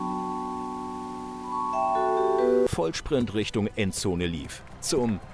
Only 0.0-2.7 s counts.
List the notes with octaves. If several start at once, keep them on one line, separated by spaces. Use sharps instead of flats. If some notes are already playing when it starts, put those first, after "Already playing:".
Already playing: F#3 B3 D4 F#4 G5 A5 B5 C#6
B5
A5 C#6
E5 G5
F#4 A4
G4
B3 F#4 G4 B4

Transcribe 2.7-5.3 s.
Vollsprint Richtung Endzone lief. Zum